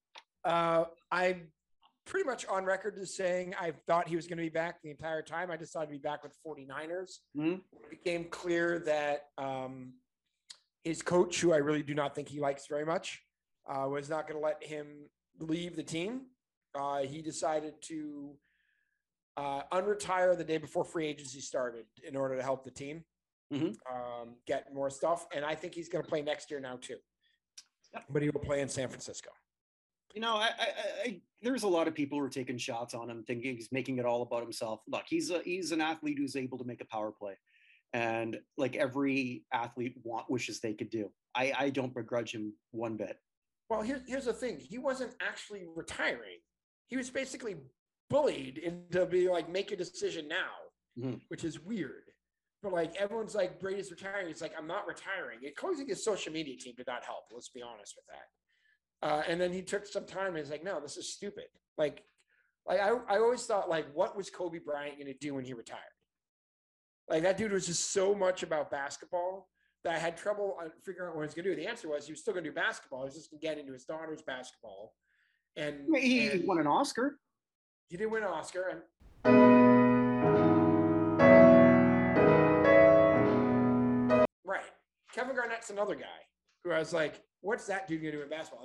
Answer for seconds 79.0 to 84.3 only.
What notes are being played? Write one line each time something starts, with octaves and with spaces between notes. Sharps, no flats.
B2 G#3 B3 B4 D#5
G#2 E3 G#3 B3
E2 B2 F#3 C#5 E5
F#2 D#3 G#3 B4 D#5
C#5 E5
B2 G#3 B3
A#3 B4 D#5